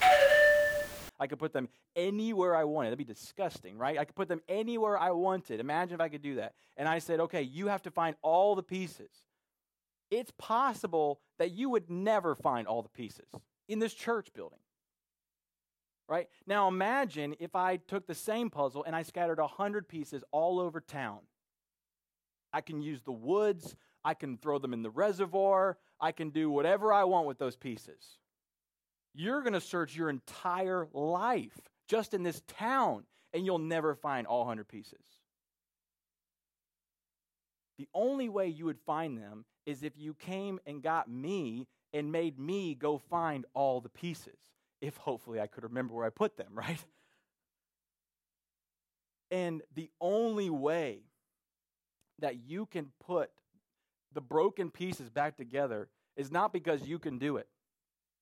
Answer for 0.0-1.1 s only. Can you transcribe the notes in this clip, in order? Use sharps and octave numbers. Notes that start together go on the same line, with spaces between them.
F#5
D5
C#5
D5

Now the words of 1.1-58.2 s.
I could put them anywhere I wanted. That'd be disgusting, right? I could put them anywhere I wanted. Imagine if I could do that. And I said, okay, you have to find all the pieces. It's possible that you would never find all the pieces in this church building. Right? Now imagine if I took the same puzzle and I scattered 100 pieces all over town. I can use the woods. I can throw them in the reservoir. I can do whatever I want with those pieces. You're going to search your entire life just in this town, and you'll never find all 100 pieces. The only way you would find them is if you came and got me and made me go find all the pieces. If hopefully I could remember where I put them, right? And the only way that you can put the broken pieces back together is not because you can do it.